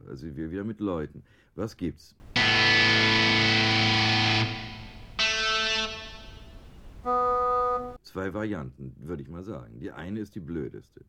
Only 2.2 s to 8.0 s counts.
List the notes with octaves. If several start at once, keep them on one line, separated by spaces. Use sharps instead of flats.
A2 B3
A3
B3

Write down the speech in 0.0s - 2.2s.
Also wir wieder mit Leuten. Was gibt's?